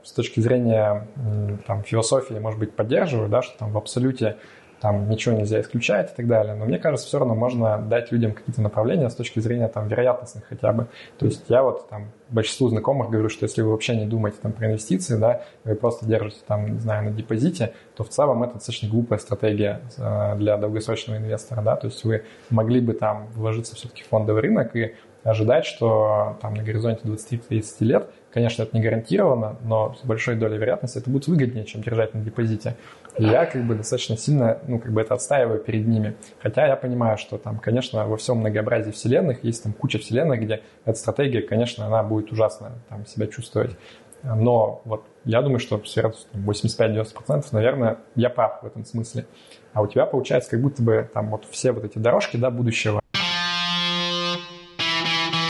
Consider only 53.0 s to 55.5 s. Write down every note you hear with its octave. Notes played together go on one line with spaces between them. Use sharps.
G3
F3
E3
E3
E3